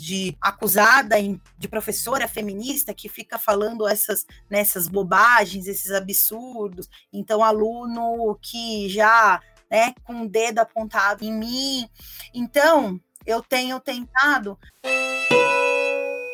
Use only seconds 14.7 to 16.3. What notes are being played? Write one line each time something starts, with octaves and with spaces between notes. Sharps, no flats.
C4 E5 E6
C#4 B4 D#7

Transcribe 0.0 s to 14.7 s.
de acusada de professora feminista que fica falando essas nessas bobagens, esses absurdos. Então, aluno que já, né, com o dedo apontado em mim. Então, eu tenho tentado